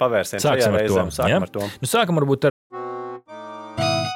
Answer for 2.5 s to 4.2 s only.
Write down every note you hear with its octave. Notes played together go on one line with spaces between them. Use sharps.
B2 C4 F#4
A2 D#4 D6
G#2 B2 D#3 E4 F#5 D#6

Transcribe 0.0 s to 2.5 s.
pavērsiens. Sāksim ar to. Sākam ja? ar to. Nu, sākam varbūt